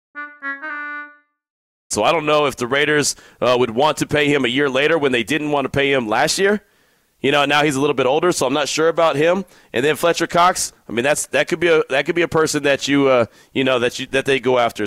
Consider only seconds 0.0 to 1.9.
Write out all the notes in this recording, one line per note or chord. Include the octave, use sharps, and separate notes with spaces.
D4
C#4
D#4
D4